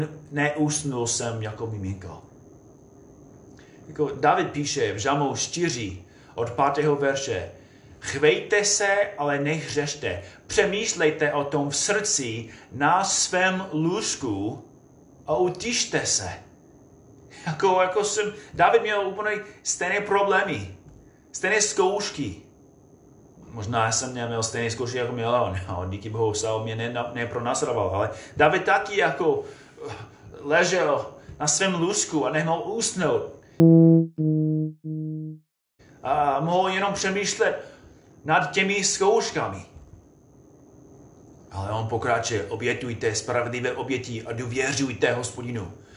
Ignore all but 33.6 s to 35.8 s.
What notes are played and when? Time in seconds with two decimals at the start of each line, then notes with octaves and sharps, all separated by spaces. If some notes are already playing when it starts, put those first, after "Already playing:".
Already playing: E3
34.19 D#3
34.85 D#3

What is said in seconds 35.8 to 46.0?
a mohl jenom přemýšlet nad těmi zkouškami. Ale on pokračuje, obětujte spravedlivé oběti a důvěřujte hospodinu.